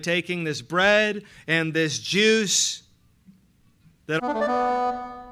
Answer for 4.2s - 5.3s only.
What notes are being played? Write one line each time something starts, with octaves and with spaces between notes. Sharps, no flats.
B3
D4
A3
D5
B3